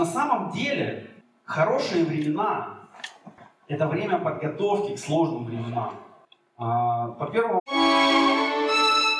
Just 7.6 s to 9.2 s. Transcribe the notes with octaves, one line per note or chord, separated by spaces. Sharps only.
C#4 E4 G4 C#6
D4 A4
E6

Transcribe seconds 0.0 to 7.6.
самом деле хорошие времена– это время подготовки к сложным временам. А, по первому